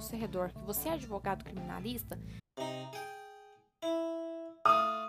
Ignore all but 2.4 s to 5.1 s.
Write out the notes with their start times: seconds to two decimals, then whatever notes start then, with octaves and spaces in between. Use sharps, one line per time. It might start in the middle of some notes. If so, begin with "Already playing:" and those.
2.57 C3 D#4
2.93 G#4 G5
3.83 E4
4.65 A3 F4 D#6